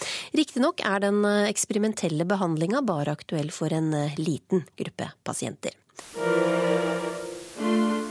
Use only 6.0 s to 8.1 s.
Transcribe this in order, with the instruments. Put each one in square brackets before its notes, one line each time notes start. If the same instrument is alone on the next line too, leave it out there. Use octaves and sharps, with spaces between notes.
[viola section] E3 F3 A#4 D5
A3 D4 F4 C6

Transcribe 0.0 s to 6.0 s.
Riktignok er den eksperimentelle behandlinga bare aktuell for en liten gruppe pasienter.